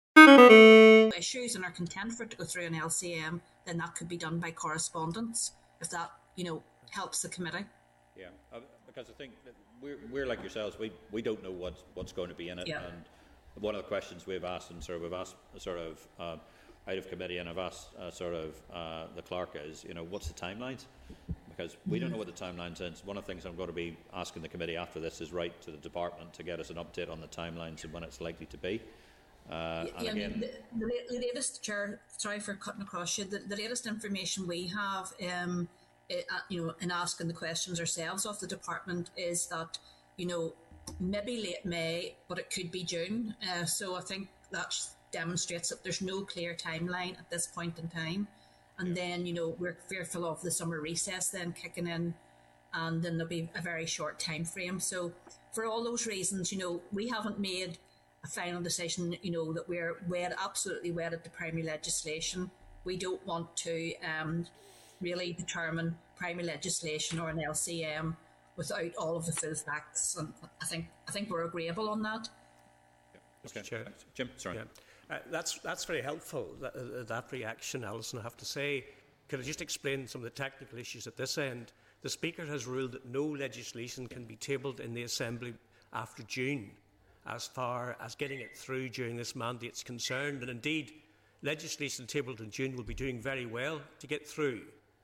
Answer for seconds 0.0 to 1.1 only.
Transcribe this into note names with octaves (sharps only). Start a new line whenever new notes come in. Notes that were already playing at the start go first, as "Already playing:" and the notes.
D#4
C#4
B3
A3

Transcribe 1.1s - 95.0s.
issues and are content for it to go through an LCM, then that could be done by correspondence, if that, you know, helps the committee. Yeah, uh, because I think that we're, we're like yourselves. We we don't know what's what's going to be in it, Yeah. and one of the questions we've asked, and sort of we've asked sort of uh, out of committee, and I've asked uh, sort of uh, the clerk is, you know, what's the timelines? Because we don't know what the timelines is. One of the things I'm going to be asking the committee after this is write to the department to get us an update on the timelines and when it's likely to be. Uh, and Yeah, I mean, again, the, the, the latest, Chair, sorry for cutting across you, the, the latest information we have, um, uh, you know, in asking the questions ourselves of the department is that, you know, maybe late May, but it could be June. Uh, so I think that demonstrates that there's no clear timeline at this point in time. And then, you know, we're fearful of the summer recess then kicking in and then there'll be a very short time frame. So, for all those reasons, you know, we haven't made a final decision. You know that we're wed, absolutely wedded to primary legislation. We don't want to um, really determine primary legislation or an LCM without all of the full facts. And I think I think we're agreeable on that. okay, Chair. Jim, sorry. Yeah. Uh, that's, that's very helpful, that, uh, that reaction, Alison, I have to say. Could I just explain some of the technical issues at this end? The Speaker has ruled that no legislation can be tabled in the Assembly after June, as far as getting it through during this mandate is concerned. And indeed, legislation tabled in June will be doing very well to get through